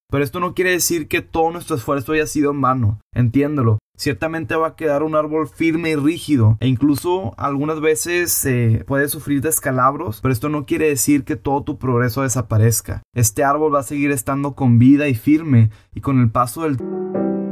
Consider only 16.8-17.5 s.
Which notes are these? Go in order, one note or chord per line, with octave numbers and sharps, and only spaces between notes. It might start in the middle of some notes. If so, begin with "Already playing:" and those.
Already playing: E3 F#3 G3
F#4
E3 G3 C4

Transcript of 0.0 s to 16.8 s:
Pero esto no quiere decir que todo nuestro esfuerzo haya sido en vano. Entiéndelo. Ciertamente va a quedar un árbol firme y rígido e incluso algunas veces se puede sufrir descalabros, pero esto no quiere decir que todo tu progreso desaparezca. Este árbol va a seguir estando con vida y firme y con el paso del